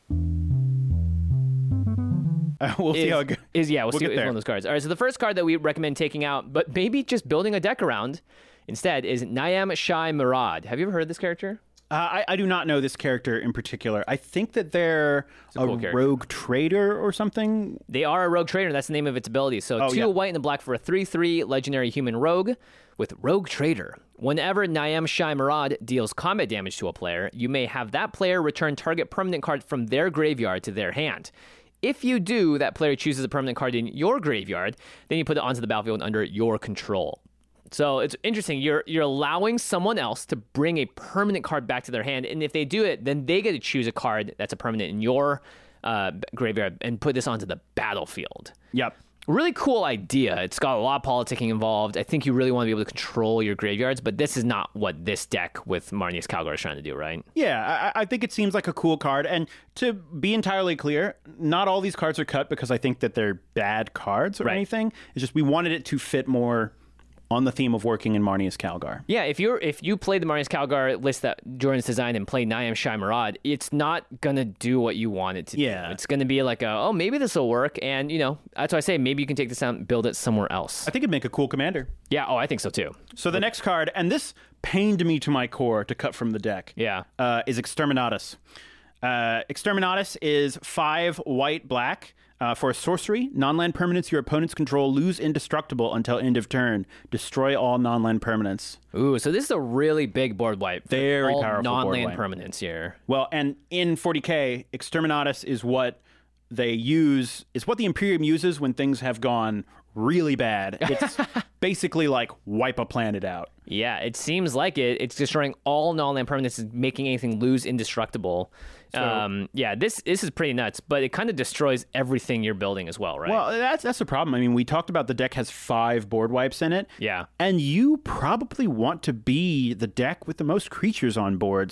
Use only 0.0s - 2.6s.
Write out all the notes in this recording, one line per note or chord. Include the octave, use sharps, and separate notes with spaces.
E2 D4
C3
E2
C3
G2 C4
A3
B3
D3 F3
E3